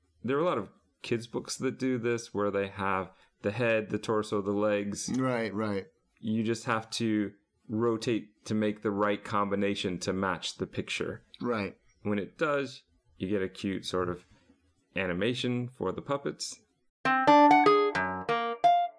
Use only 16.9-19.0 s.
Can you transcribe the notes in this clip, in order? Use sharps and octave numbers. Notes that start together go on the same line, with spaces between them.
C4
D4
F#5
G#4
F#2
A#3
F5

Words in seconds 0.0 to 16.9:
There are a lot of kids' books that do this where they have the head, the torso, the legs. Right, right. You just have to rotate to make the right combination to match the picture. Right. When it does, you get a cute sort of animation for the puppets,